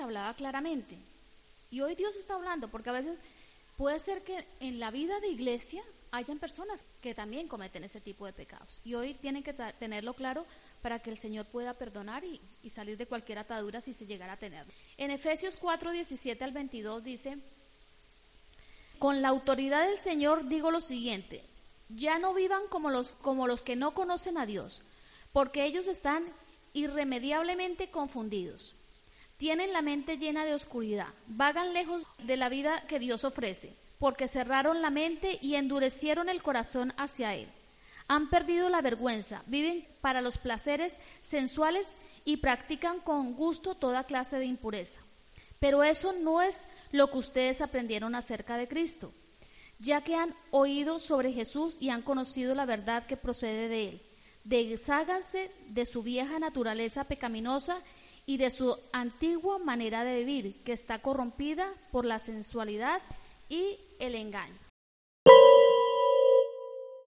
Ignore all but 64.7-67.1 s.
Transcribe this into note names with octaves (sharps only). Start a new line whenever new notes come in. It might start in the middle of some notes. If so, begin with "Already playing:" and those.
A#4 C5 C#5 B5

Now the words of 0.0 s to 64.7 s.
hablaba claramente. Y hoy Dios está hablando, porque a veces Puede ser que en la vida de iglesia hayan personas que también cometen ese tipo de pecados. Y hoy tienen que tenerlo claro para que el Señor pueda perdonar y, salir de cualquier atadura si se llegara a tener. En Efesios 4, 17 al 22 dice, con la autoridad del Señor digo lo siguiente, ya no vivan como los, como los que no conocen a Dios, porque ellos están irremediablemente confundidos tienen la mente llena de oscuridad, vagan lejos de la vida que Dios ofrece, porque cerraron la mente y endurecieron el corazón hacia Él. Han perdido la vergüenza, viven para los placeres sensuales y practican con gusto toda clase de impureza. Pero eso no es lo que ustedes aprendieron acerca de Cristo, ya que han oído sobre Jesús y han conocido la verdad que procede de Él. Desháganse de su vieja naturaleza pecaminosa y de su antigua manera de vivir, que está corrompida por la sensualidad y el engaño.